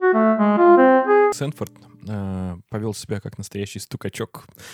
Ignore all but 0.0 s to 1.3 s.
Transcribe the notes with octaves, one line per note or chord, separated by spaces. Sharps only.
F#4
A3
G#3
F4
C4
G#4